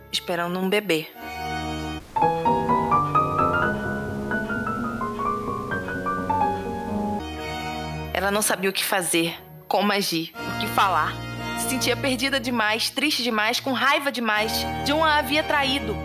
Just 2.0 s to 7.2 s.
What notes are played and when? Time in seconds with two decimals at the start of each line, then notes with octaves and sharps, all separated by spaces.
2.16 A5
2.22 E3 G#5
2.45 D#2 A#5
2.69 D#2 B5
2.91 D3 D6
3.15 F2 D#6
3.38 F2 E6
3.53 F6
3.62 C#2 F#6
3.85 C#2
4.08 C#2
4.31 A3 F#6
4.49 F6
4.56 A#2
4.66 E6
4.78 A#2
4.84 D#6
5.01 G#3 C6
5.19 C#6
5.25 G#3 D6
5.47 C2 C#6
5.71 F#2 G6
5.88 F#6
5.95 F#2
6.06 D6
6.18 F#2
6.29 A5
6.41 G3 G#5
6.65 A#3
6.88 G#2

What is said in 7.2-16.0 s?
Ela não sabia o que fazer, como agir, o que falar. Se sentia perdida demais, triste demais, com raiva demais. John a havia traído.